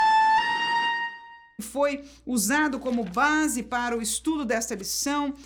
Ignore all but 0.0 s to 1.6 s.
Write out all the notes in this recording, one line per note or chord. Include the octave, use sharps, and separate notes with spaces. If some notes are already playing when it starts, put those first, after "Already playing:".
Already playing: A5
A#5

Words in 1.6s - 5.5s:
foi usado como base para o estudo desta lição,